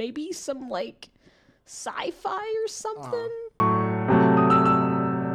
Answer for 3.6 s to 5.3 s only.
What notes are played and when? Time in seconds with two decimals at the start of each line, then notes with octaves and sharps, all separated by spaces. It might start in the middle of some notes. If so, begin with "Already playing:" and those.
Already playing: A2 F#3 A3 C#6
4.08 C3 F#3 A3
4.37 D#6
4.50 E6
4.65 E6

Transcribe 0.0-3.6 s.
Maybe some like sci-fi or uh-huh. something.